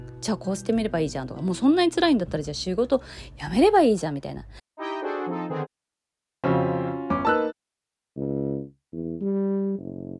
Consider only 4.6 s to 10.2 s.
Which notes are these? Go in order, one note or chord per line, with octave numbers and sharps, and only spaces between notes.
D#4 E4 G4 D#5 G5
D4 F#4 G#4 A4 C5
F3 C4 D#4 A4
D3 D#3 B3 C4 G#4
F2 C#3 C4 C#4 F4 F#4
G1 C#4 D6
A#3 D#4 B4 A5 E6 F#6
C#2
E2
G3
F#1